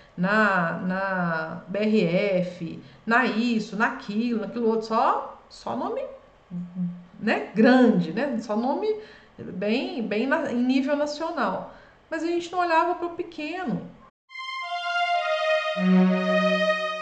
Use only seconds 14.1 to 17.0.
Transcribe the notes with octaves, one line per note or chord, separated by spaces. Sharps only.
C6
F5
D#5
F#3
D#5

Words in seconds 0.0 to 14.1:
na, na BRF, na isso, naquilo, naquilo outro, só, só nome né, grande, né? Só nome bem, bem na, em nível nacional. Mas a gente não olhava para o pequeno.